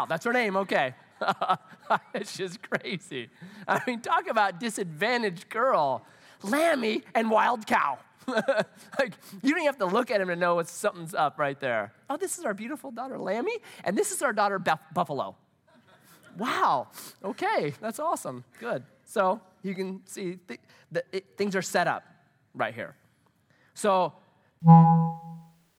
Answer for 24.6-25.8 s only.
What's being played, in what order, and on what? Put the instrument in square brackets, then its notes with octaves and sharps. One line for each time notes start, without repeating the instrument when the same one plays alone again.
[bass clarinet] E3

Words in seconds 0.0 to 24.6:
That's her name, okay. it's just crazy. I mean, talk about disadvantaged girl. Lammy and wild cow. like, you don't have to look at him to know what something's up right there. Oh, this is our beautiful daughter, Lammy, and this is our daughter, Bef- Buffalo. Wow. Okay, that's awesome. Good. So you can see th- it, things are set up right here. So